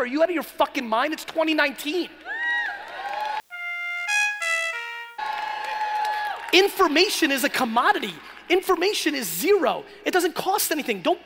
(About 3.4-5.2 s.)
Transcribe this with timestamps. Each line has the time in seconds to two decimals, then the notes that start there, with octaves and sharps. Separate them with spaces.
3.52 F5
4.07 G#5
4.41 E5
4.73 A#4